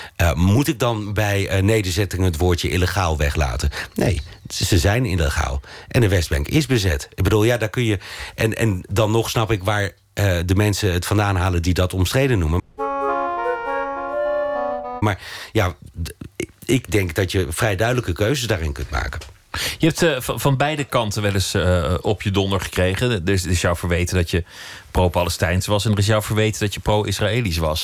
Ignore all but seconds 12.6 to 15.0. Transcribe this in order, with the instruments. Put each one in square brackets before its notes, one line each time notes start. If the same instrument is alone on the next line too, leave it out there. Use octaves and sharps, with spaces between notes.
[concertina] C#4 [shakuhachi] A4
[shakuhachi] G#4
[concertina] F4
A#4
[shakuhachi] B4
[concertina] C#4 [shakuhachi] C#5
[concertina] F4
[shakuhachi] D5
[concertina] C#4
B3
B3